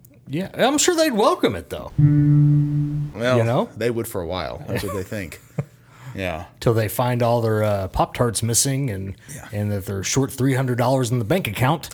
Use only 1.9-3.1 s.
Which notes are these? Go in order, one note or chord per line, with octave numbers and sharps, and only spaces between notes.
D3